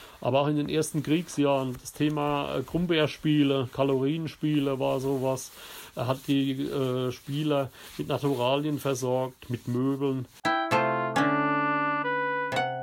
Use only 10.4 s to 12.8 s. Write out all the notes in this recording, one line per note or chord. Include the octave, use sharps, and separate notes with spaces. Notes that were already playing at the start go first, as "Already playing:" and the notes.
E4 G5
C3 A3 F4 C5
D3 C#4 D4
B4
C3 F#5